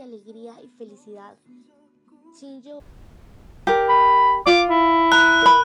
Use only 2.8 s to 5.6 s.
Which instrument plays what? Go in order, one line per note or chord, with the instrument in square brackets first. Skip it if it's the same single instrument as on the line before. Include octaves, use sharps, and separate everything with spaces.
[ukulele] G4 A#4
[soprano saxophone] B5
[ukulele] F4 [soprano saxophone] D6
[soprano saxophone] E4
[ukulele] A#5 [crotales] F#6
[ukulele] A#4 B5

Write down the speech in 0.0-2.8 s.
alegría y felicidad. Shinjo